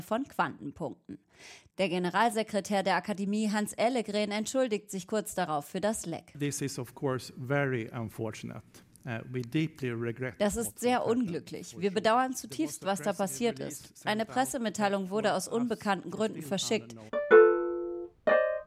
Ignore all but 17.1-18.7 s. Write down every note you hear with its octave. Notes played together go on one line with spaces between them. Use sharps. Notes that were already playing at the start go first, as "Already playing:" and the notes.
D5
F4 A4 B4
C5 D5 D#5